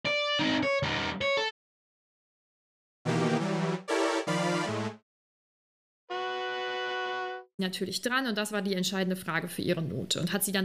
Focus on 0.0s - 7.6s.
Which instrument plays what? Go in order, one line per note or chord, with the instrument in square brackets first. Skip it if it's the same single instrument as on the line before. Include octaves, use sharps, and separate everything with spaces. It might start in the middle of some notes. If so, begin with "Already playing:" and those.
[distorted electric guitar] D5
C4 D#4
C#5
G3 D#4
C#5
A4
[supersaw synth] B2 D#3 E3 A#3 G4
E3 F#3 G3
E4 G4 A4 A#4 C#5 D5
D#3 F3 D5 F5 B5
A2 G#3 A3
[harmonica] F#4 B4